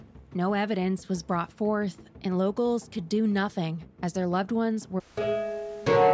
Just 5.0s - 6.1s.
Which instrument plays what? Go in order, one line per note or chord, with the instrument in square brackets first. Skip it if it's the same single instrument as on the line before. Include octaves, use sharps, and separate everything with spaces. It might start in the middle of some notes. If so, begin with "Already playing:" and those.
[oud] G#3 [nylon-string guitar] E5
[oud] D3 F#3 [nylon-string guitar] D4 A#4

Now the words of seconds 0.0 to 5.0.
No evidence was brought forth, and locals could do nothing as their loved ones were